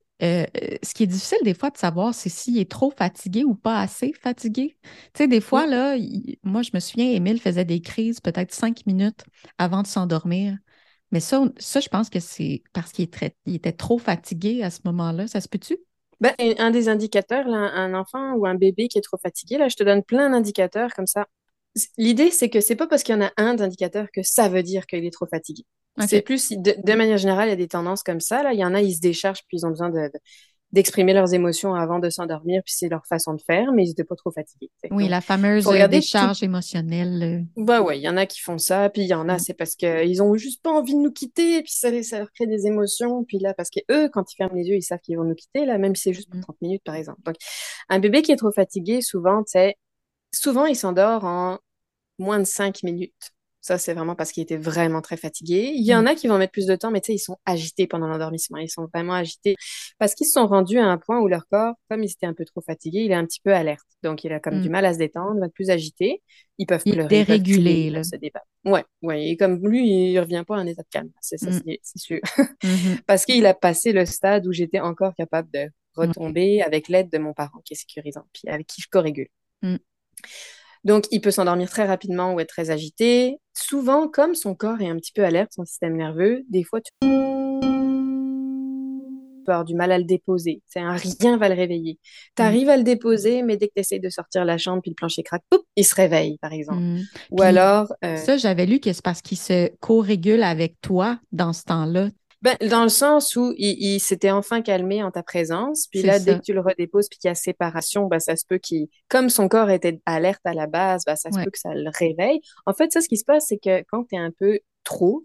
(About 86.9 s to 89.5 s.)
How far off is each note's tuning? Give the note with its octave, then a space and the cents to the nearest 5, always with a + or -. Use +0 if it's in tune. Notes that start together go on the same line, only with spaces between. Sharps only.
C4 +45
C4 +25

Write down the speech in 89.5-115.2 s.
vas avoir du mal à le déposer. C'est un rien va le réveiller. Tu arrives à le déposer, mais dès que tu essaies de sortir la chambre, puis le plancher craque, il se réveille, par exemple. Mm. Ou alors... Euh, ça, j'avais lu que c'est parce qu'il se co-régule avec toi dans ce temps-là. Ben, dans le sens où il, s'était enfin calmé en ta présence, puis là, dès que tu le redéposes, puis qu'il y a séparation, ben, ça se peut qu'il, comme son corps était alerte à la base, ben, ça se peut que ça le réveille. En fait, ça, ce qui se passe, c'est que quand tu es un peu trop